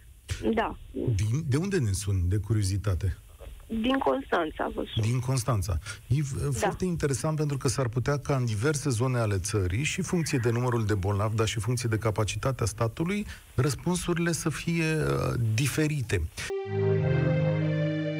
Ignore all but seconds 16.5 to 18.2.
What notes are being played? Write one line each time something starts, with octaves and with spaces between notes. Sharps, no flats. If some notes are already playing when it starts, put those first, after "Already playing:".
Already playing: G4
G#2 D#3
F2 C3 D#3 C5
G#2 D#3 C5
D#3 D5